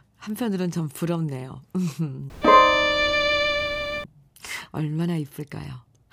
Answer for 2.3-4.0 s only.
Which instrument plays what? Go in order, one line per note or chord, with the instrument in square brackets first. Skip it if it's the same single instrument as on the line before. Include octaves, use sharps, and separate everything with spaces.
[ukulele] D#4 C5 [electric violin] D5